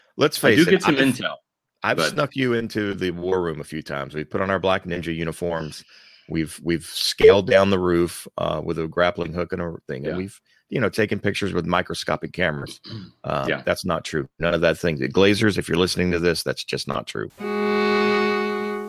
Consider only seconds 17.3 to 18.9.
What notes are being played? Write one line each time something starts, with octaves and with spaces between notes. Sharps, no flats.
G#3 F#4